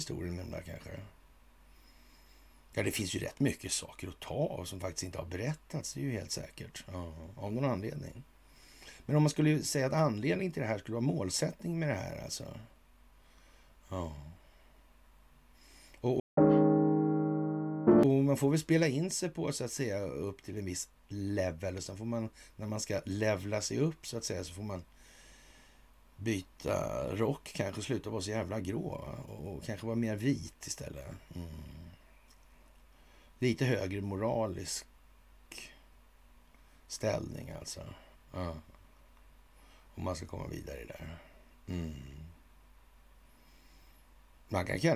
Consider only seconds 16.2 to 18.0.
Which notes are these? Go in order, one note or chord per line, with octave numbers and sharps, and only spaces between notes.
D#3 G#3 C#4
A#2 F3 A3 D4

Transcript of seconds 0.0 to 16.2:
historien med dem där kanske? Ja, det finns ju rätt mycket saker att ta av som faktiskt inte har berättats. Det är ju helt säkert. Ja, av någon anledning. Men om man skulle säga att anledningen till det här skulle vara målsättning med det här alltså. Ja. Och,